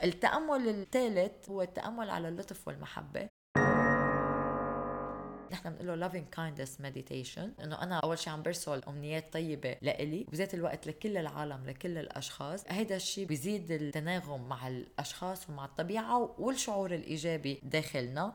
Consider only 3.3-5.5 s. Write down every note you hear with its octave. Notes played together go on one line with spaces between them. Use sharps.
G1 C#3 A#3 A#6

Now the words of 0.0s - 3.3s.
التأمل الثالث هو التأمل على اللطف والمحبة.